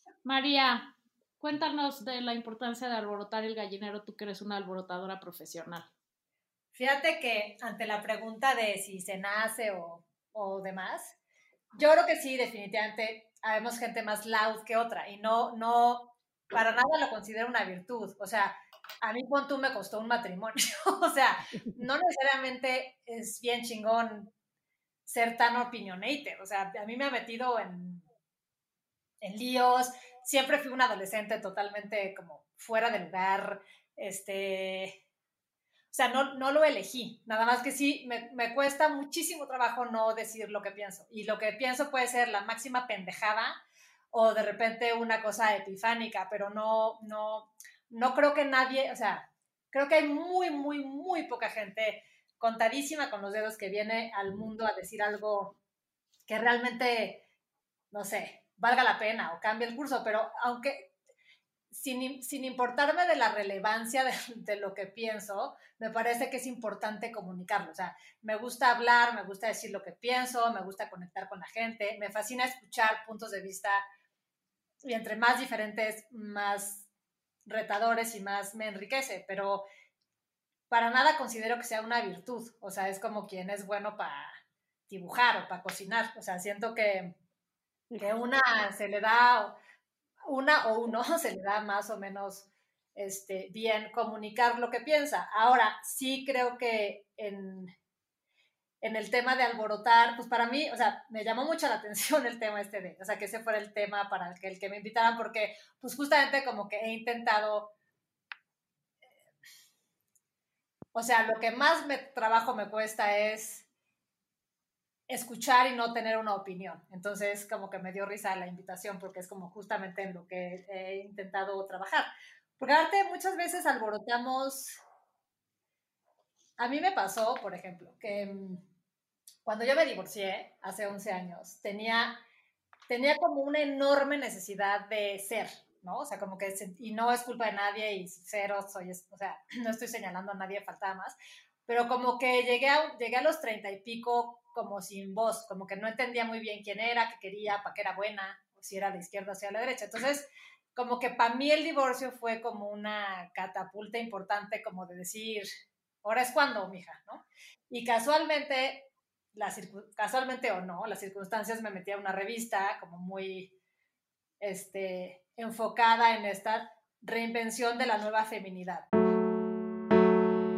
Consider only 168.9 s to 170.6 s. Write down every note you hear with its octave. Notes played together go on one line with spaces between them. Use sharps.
F#3 A3
F#3 A3